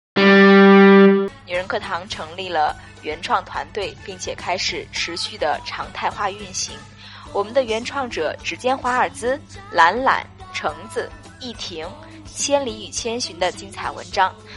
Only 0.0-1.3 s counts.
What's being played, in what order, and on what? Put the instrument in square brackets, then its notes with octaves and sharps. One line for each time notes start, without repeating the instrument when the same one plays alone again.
[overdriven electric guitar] G3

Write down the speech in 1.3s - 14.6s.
女人课堂成立了原创团队，并且开始持续的常态化运行。我们的原创者指尖华尔兹、懒懒、橙子、易婷、千里与千寻的精彩文章，